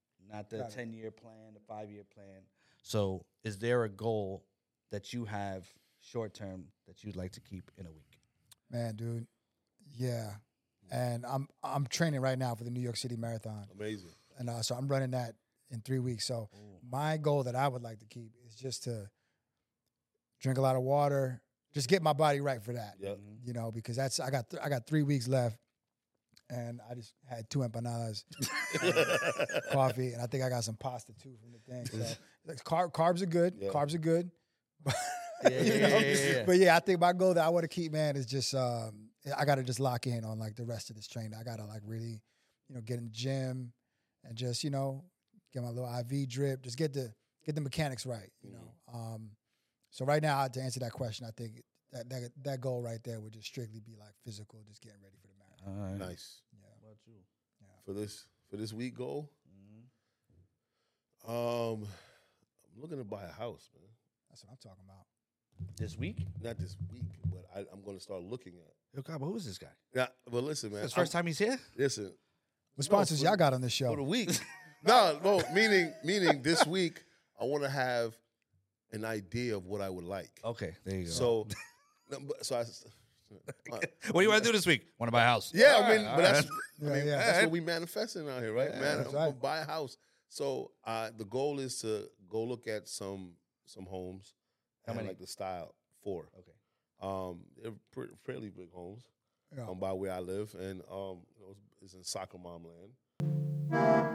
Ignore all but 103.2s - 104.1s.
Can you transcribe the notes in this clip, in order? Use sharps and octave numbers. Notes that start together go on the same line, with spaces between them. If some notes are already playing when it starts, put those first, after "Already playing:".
Already playing: D3 F3
D2 C3 E3 A#3 E4